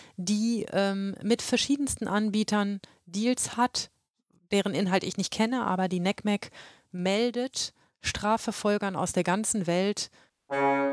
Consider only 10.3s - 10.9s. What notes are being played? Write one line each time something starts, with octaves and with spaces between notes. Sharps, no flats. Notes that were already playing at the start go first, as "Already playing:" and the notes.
C#3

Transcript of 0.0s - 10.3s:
die ähm, mit verschiedensten Anbietern Deals hat, deren Inhalt ich nicht kenne, aber die NECMEC meldet Strafverfolgern aus der ganzen Welt,